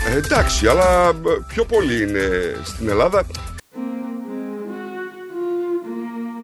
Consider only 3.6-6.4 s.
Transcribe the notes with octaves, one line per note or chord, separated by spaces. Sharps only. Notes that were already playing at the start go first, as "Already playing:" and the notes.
A#3 C4
G#3 C4
F#4
F4
A#3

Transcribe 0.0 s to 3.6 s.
Ε, εντάξει, αλλά ε, πιο πολύ είναι στην Ελλάδα.